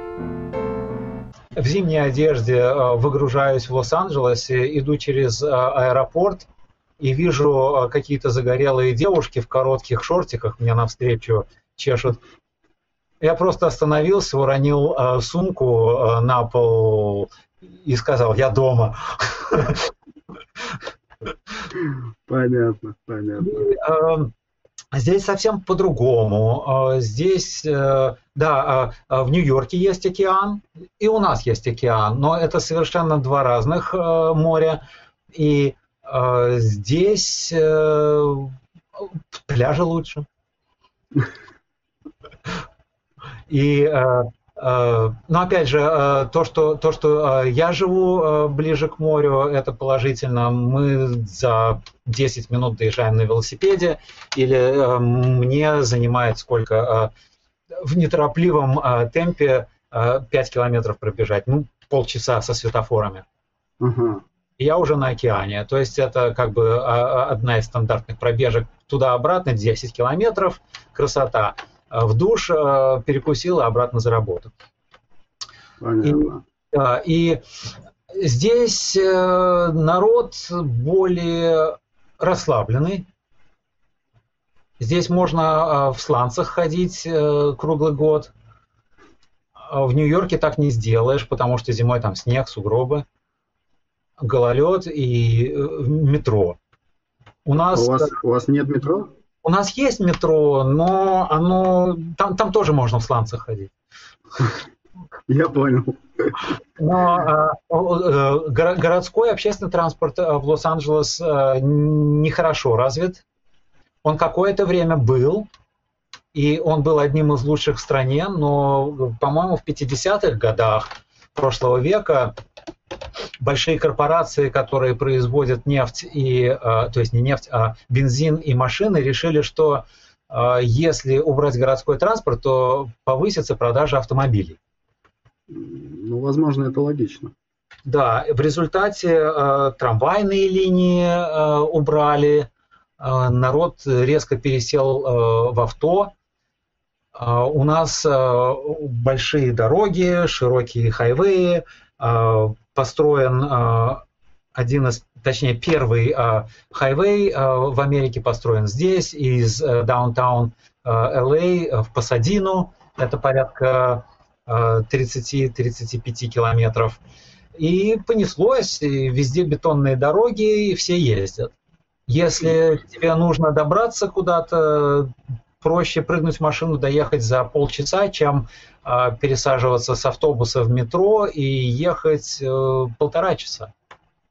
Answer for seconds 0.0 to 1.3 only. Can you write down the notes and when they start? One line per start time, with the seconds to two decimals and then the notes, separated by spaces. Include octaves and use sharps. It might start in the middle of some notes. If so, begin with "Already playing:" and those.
Already playing: F4 A4
0.17 E2 B2 A3
0.53 C2 B2 A3 A4 C5
0.88 C2 B2 A3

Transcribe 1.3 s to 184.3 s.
в зимней одежде выгружаюсь в Лос-Анджелесе, иду через аэропорт– и вижу а, какие-то загорелые девушки в коротких шортиках мне навстречу чешут. Я просто остановился, уронил э, сумку э, на пол и сказал, я дома. Понятно, понятно. Э, здесь совсем по-другому. Здесь, да, в Нью-Йорке есть океан, и у нас есть океан, но это совершенно два разных моря. И а, здесь э, пляжи лучше. И, э, э, но опять же, то, что, то, что я живу ближе к морю, это положительно. Мы за 10 минут доезжаем на велосипеде, или мне занимает сколько? В неторопливом темпе 5 километров пробежать, ну, полчаса со светофорами. Я уже на океане. То есть это как бы а, а, одна из стандартных пробежек туда-обратно, 10 километров, красота. В душ а, перекусил, и обратно за работу. Понятно. И, и здесь э, народ более расслабленный. Здесь можно в сланцах ходить э, круглый год. В Нью-Йорке так не сделаешь, потому что зимой там снег, сугробы гололед и э, метро. У нас... У вас, у вас нет метро? У нас есть метро, но оно там, там тоже можно в сланцах ходить. Я понял. Но э, городской общественный транспорт в Лос-Анджелес э, нехорошо развит. Он какое-то время был, и он был одним из лучших в стране, но, по-моему, в 50-х годах прошлого века большие корпорации, которые производят нефть и, э, то есть не нефть, а бензин и машины, решили, что э, если убрать городской транспорт, то повысится продажа автомобилей. Ну, возможно, это логично. Да, в результате э, трамвайные линии э, убрали, э, народ резко пересел э, в авто. Э, у нас э, большие дороги, широкие хайвеи, э, построен э, один из, точнее, первый э, хайвей э, в Америке построен здесь, из даунтаун LA в Пасадину, это порядка 30-35 километров. И понеслось, и везде бетонные дороги, и все ездят. Если тебе нужно добраться куда-то, проще прыгнуть в машину, доехать за полчаса, чем э, пересаживаться с автобуса в метро и ехать э, полтора часа.